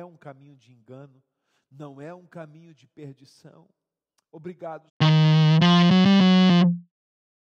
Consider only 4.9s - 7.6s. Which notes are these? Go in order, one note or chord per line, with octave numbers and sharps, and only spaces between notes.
D#3
F3
F#3
G3
F#3
F3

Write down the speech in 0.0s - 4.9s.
um caminho de engano, não é um caminho de perdição. Obrigado,